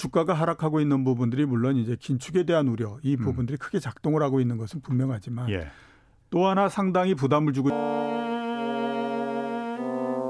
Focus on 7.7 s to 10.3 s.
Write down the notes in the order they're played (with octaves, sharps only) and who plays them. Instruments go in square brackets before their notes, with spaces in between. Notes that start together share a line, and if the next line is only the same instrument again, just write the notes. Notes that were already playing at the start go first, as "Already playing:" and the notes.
Already playing: [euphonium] D3 [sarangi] A#3
[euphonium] C#3
[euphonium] C3 [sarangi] B3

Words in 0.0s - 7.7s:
주가가 하락하고 있는 부분들이 물론 이제 긴축에 대한 우려 이 음. 부분들이 음. 크게 작동을 하고 있는 것은 분명하지만 예. 또 하나 상당히 부담을 주고